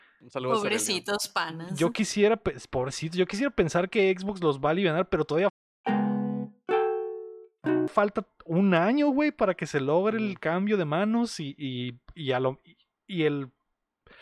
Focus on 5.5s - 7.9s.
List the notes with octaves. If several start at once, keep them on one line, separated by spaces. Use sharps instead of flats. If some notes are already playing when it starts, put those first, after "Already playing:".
C#2 G#3 B3 A#4 G5
F#4 A4 G5
C3 D#4 F#4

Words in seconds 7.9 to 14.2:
falta un año, güey, para que se logre el cambio de manos y, y, y a lo, y el